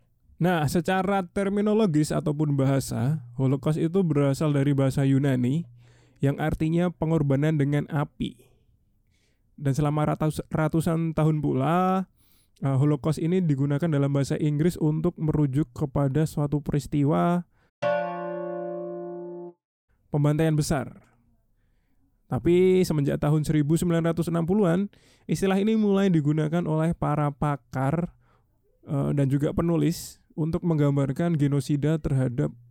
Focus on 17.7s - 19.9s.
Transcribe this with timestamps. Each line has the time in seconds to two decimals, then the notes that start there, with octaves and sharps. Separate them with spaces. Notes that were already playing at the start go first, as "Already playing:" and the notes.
17.82 F3 D4 F4 C#5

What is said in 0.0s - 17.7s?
Nah, secara terminologis ataupun bahasa, Holocaust itu berasal dari bahasa Yunani yang artinya pengorbanan dengan api. Dan selama ratus, ratusan tahun pula, uh, Holocaust ini digunakan dalam bahasa Inggris untuk merujuk kepada suatu peristiwa